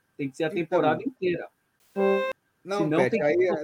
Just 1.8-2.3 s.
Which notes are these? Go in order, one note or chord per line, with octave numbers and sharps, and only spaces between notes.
G3 C5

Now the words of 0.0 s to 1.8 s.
Tem que ser a então, temporada então, inteira.